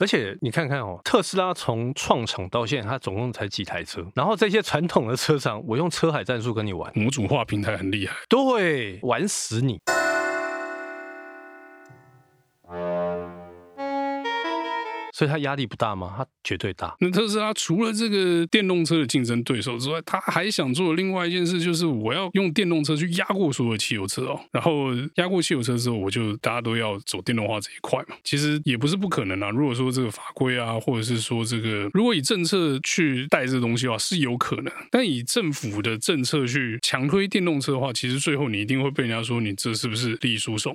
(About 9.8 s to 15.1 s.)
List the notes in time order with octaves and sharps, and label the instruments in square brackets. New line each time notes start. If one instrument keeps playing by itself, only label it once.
[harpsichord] C4 D4 E4 F#4 C5
[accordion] F2
[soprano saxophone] C#4
A#4
E4
A#4
A4